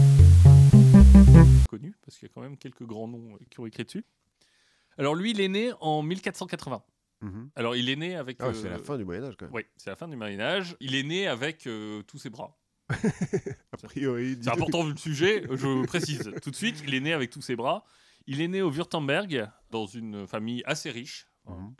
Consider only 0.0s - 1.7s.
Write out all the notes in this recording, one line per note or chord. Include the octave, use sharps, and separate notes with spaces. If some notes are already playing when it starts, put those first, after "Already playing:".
Already playing: C#3
F2
C#3
C3 G#3
G3
C2
G3
C3
E3